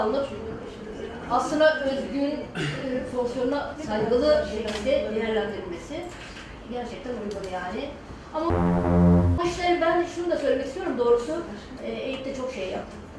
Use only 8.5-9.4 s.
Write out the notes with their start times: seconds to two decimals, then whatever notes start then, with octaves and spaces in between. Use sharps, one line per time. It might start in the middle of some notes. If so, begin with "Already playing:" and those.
Already playing: F2
8.83 F2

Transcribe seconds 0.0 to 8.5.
alınıp aslına özgün e, fonksiyona saygılı şekilde değerlendirilmesi gerçekten uygun yani. Ama